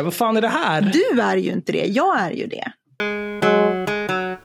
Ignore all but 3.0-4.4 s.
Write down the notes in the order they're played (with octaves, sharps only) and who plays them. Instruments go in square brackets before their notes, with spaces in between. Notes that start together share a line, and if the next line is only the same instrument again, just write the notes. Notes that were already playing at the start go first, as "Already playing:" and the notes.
Already playing: [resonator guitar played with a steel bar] G#3
[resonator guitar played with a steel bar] F#3 [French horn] G#3
[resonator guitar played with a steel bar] G#3
F#3